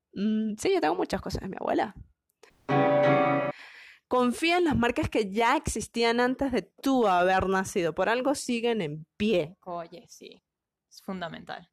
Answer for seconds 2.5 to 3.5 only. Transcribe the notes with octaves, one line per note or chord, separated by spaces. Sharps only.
C#3 E3 G3 B3
C#3 E3 G3 B3 C#4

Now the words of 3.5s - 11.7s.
Confía en las marcas que ya existían antes de tú haber nacido. Por algo siguen en pie. Oye, sí, es fundamental.